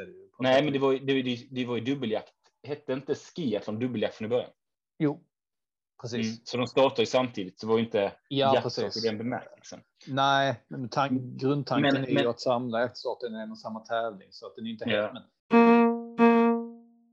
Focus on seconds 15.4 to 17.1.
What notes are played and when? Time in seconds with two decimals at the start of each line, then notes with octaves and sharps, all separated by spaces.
15.52 A#3
16.19 A#3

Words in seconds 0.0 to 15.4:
Är det ju nej, men det var, det, det, det var ju dubbeljakt. Hette inte skiathlon dubbeljakt från början? Jo, precis. Mm, så de startar ju samtidigt, så det var inte ja, jaktstart i den bemärkelsen. Nej, men tank, grundtanken men, är men, ju att samla jaktstarten i en och samma tävling, så att den är inte ja. men